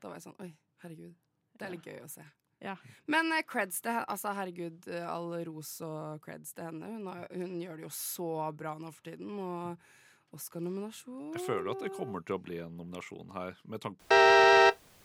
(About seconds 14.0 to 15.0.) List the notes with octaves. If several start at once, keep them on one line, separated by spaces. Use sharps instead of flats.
G4 A#4 E5